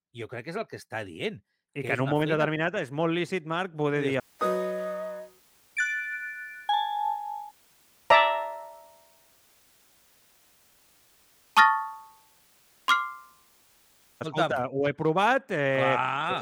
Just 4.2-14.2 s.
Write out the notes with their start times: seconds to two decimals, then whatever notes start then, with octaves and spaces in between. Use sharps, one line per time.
4.41 F#3 B4 D#5 D#6
5.77 F#6 A6 D7
6.69 G#5 A5
8.10 D5 E5 A5 A#5
11.57 A5 C#6 D#6 F6 A6 A#6
12.88 C6 D6 F6 C7